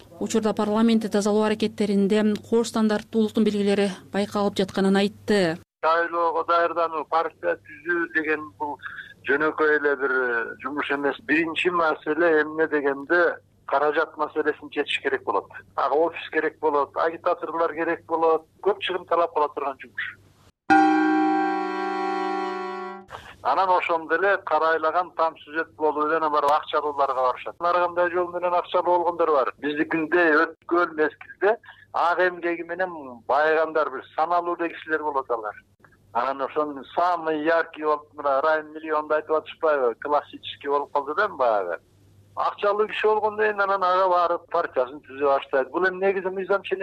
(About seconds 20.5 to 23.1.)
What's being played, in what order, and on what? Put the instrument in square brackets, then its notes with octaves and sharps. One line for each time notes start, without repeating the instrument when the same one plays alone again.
[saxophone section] G3 F#4 [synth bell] D#4 [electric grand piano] G5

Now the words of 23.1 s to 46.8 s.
Анан ошондо эле карайлаган там сюжет болуп эле анан барып акчалууларга барышат. Ар кандай жол менен акчалуу болгондор бар? Биздикиндей өткөн мезгилде ак эмгеги менен байыгандар бир саналуу эле кишилер болот алар. Анан ошону самый яркий болуп мына райым миллионду айтып атышпайбы классический болуп калды да эми баягы акчалуу киши болгондон кийин анан ага барып партиясын түзө баштайт бул эми негизи мыйзам